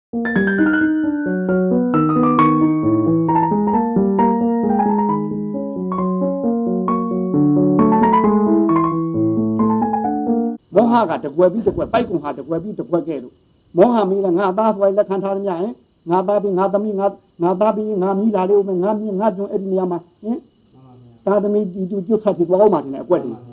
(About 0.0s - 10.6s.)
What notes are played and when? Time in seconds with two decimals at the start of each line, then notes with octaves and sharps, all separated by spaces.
0.13 A#3
0.25 A6
0.36 G3 G#6
0.47 G6
0.58 D#4 F#6
0.66 F6
0.73 F#6
0.81 D#4
1.04 D4
1.26 F#3
1.48 F#3 F6
1.71 B3
1.94 D#3 E6
2.09 D#6
2.16 B3
2.23 D6
2.38 D#3 C#6
2.61 D#4
2.83 A2
3.06 E3
3.28 E3 A#5
3.35 A5
3.42 A#5
3.51 G#3
3.67 A#5
3.73 A#3 A5
3.96 G3
4.19 A#3 A#5
4.41 A#3
4.63 G#3
4.69 G5
4.79 G#5
4.85 G#3 A5
4.98 A#5
5.08 D#3 B5
5.31 G#3
5.54 C#4
5.76 F#3
5.92 C#6
5.98 F#3 C6
6.21 C#4
6.43 A#3
6.66 F#3
6.88 A#3 C#6
7.11 F#3
7.34 D3
7.56 F#3
7.79 A3 C#6
7.92 A5
8.01 A3 A#5
8.13 B5
8.24 G#3 C6
8.46 E4
8.69 E3 C#6
8.76 C6
8.84 C#6
8.91 E3
9.14 A2
9.37 A3
9.59 A3 C6
9.70 A5
9.81 A3 G#5
9.93 G#5
10.04 D4 F#5
10.27 A#3